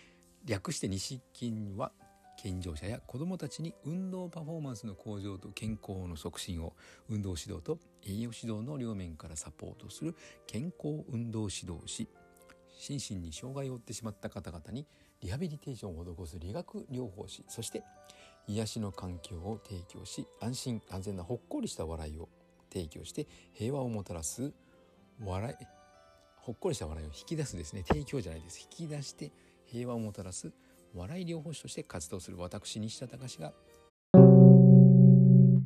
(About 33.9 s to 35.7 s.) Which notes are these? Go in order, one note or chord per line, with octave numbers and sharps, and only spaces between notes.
C3 F#3